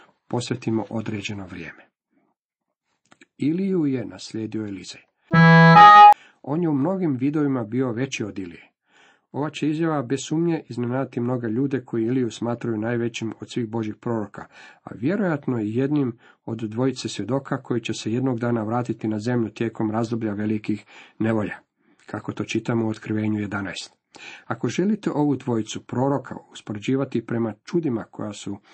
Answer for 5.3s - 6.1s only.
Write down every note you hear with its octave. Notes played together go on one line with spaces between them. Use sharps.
E3 E4
D#5 G#5